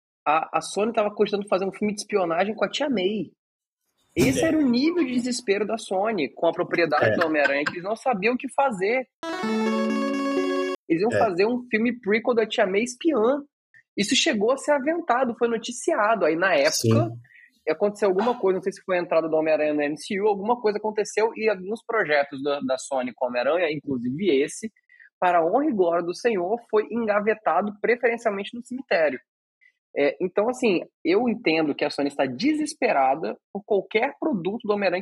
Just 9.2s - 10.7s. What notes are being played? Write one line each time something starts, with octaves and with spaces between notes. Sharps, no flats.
E4
F#4
A3 A4
F#4 C#5
C#4 C#5
C#4 C#5
F#4